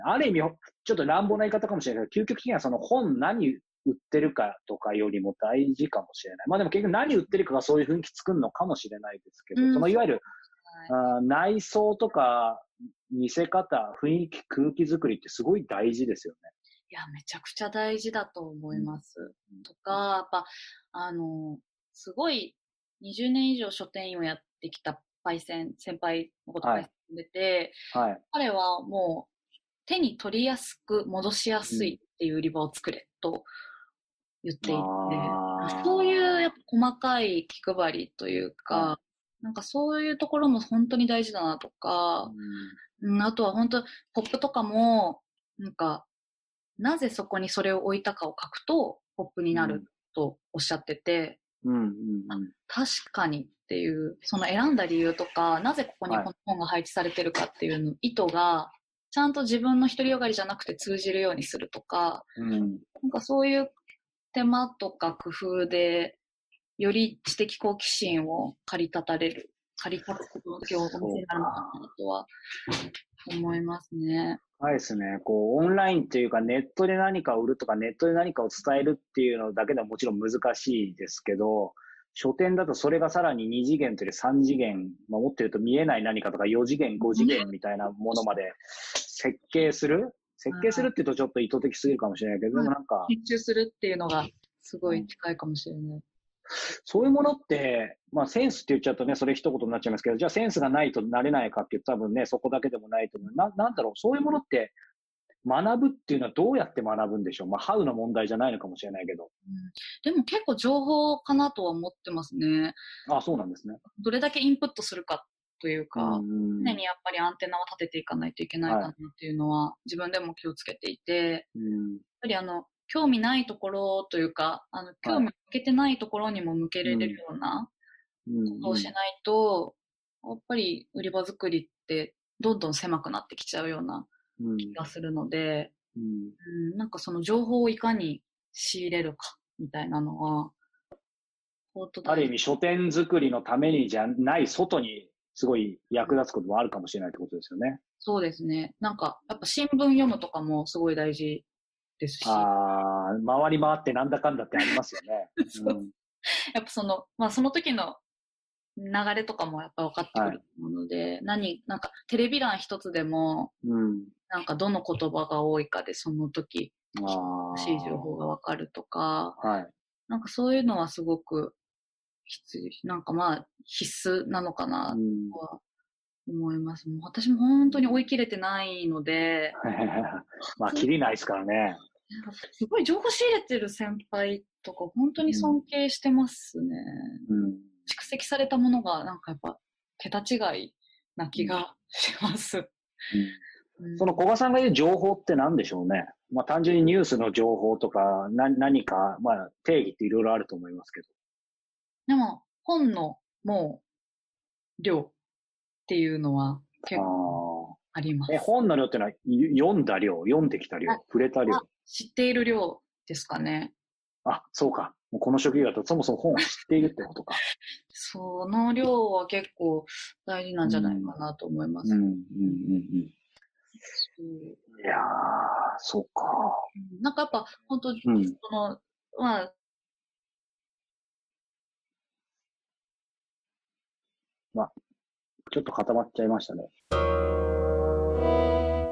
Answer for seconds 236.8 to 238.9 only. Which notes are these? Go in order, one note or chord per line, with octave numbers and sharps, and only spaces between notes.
D#2 D#3 F3 F#3
B3 E4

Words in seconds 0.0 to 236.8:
ある意味、ちょっと乱暴な言い方かもしれないけど、究極的にはその本何売ってるかとかよりも大事かもしれない。まあでも結局何売ってるかがそういう雰囲気作るのかもしれないですけど、うんそのいわゆる、はい内装とか見せ方、雰囲気、空気作りってすごい大事ですよね。いや、めちゃくちゃ大事だと思います。うんとか、やっぱ、あの、すごい、20年以上書店員をやってきたパイセン、先輩のことはいが読んでて、はい。彼はもう、手に取りやすく戻しやすいっていう売り場を作れと言っていて、あー。そういうやっぱ細かい気配りというか、はなんかそういうところも本当に大事だなとか、うん、あとは本当、ポップとかも、なんか、なぜそこにそれを置いたかを書くと、ポップになるとおっしゃってて、うん、うん、うん。確かにっていう、その選んだ理由とか、なぜここにこの本が配置されてるかっていうの、意図が、ちゃんと自分の独りよがりじゃなくて通じるようにするとか、うん。なんかそういう手間とか工夫で、より知的好奇心を駆り立たれる、駆り立つことが今日お店になるのかなとは思いますね。はいですね。こう、オンラインっていうか、ネットで何かを売るとか、ネットで何かを伝えるっていうのだけではもちろん難しいですけど、書店だとそれがさらに2次元という3次元、まあ、持ってると見えない何かとか4次元、5次元みたいなものまで 設計する？設計するって言うとちょっと意図的すぎるかもしれないけど、でもなんか、熱中するっていうのがすごい近いかもしれない。そういうものって、まあセンスって言っちゃうとね、それ一言になっちゃいますけど、じゃあセンスがないとなれないかって多分ね、そこだけでもないと思う。な、なんだろう、そういうものって学ぶっていうのはどうやって学ぶんでしょう？まあ、ハウの問題じゃないのかもしれないけど。でも結構情報かなとは思ってますね。あそうなんですね。どれだけインプットするかというか、うん常にやっぱりアンテナを立てていかないといけないかなっていうのは自分でも気をつけていて、うんやっぱりあの、興味ないところというか、あの、興味向けてないところにも向けられるようなうん。ことをしないと、やっぱり売り場作りってどんどん狭くなってきちゃうようなうん。気がするので、うん。うん、なんかその情報をいかに仕入れるか、みたいなのは、ある意味書店作りのためにじゃない外にすごい役立つこともあるかもしれないってことですよね。そうですね。なんか、やっぱ新聞読むとかもすごい大事ですし。ああ、回り回ってなんだかんだってありますよね。うん、やっぱその、まあその時の流れとかもやっぱ分かってくると思うので、はい、何、なんかテレビ欄一つでも、うん、なんかどの言葉が多いかでその時、欲しい情報が分かるとか、はい、なんかそういうのはすごく必要、なんかまあ必須なのかなとは思います。もう私も本当に追い切れてないので。まあ、切りないですからね。すごい情報仕入れてる先輩とか本当に尊敬してますね。うん、蓄積されたものがなんかやっぱ桁違いな気がします。うん、その小賀さんが言う情報って何でしょうね。まあ単純にニュースの情報とかな何か、まあ定義っていろいろあると思いますけど。でも本のもう量っていうのは結構あります。え、本の量ってのは読んだ量、読んできた量、触れた量。知っている量ですかね。あ、そうか。もうこの職業だとそもそも本を知っているってことか。その量は結構大事なんじゃないかなと思います。うん、うん、うん、うん。いやー、そうか。なんかやっぱ、本当、うん、その、まあ、まあ、ちょっと固まっちゃいましたね。